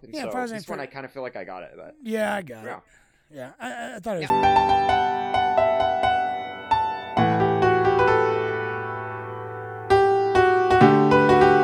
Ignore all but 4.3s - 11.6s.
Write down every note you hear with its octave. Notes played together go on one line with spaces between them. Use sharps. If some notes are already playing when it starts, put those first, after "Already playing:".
Already playing: D3 G3 B3 A5
G5
A5
G5
F#5
F#5
E5
F#5
F#5
A5
A2 E3 A3 F#5
G4
F#4
G4
B4
A4
G4
F#4
F#4
D3 A3 G4
B4
F#4
G4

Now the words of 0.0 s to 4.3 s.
And Yeah, so this one, I kind of feel like I got it, but yeah i got yeah, it yeah I- I, I thought it was Yeah.